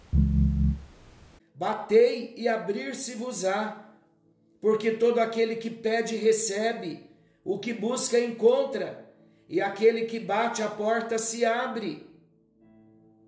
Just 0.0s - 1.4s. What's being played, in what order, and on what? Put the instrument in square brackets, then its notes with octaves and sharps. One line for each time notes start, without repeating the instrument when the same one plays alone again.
[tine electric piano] C#2 C#3 E3 G#3